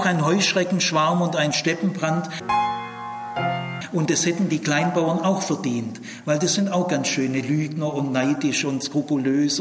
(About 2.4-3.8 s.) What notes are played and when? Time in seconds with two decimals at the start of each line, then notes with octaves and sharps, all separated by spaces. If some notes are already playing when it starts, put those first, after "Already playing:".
Already playing: A#2 F#3
2.49 G#5 C6
3.36 C3 F3 F5